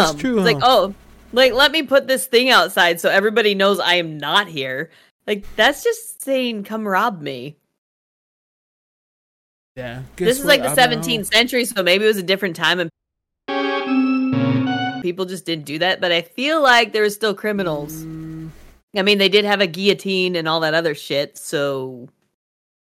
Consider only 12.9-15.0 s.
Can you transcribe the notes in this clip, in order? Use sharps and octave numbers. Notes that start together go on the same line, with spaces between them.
C#4 G4 G#4
C4 E6
A#2 C#3
F#5